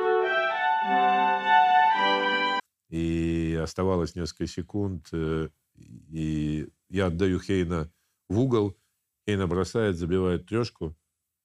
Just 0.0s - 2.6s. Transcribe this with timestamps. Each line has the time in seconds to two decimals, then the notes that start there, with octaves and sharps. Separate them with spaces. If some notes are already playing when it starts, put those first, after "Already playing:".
Already playing: F#4 A4
0.25 E5 G5
0.53 F#5 A5
0.82 G3 C4 F#5 A5
1.38 F#5 A5
1.66 F#5 A5
1.95 G3 B3 D4 G5 B5
2.23 G5 B5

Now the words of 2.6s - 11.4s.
и оставалось несколько секунд, э, и я отдаю Хейна в угол, Хейна бросает, забивает трешку,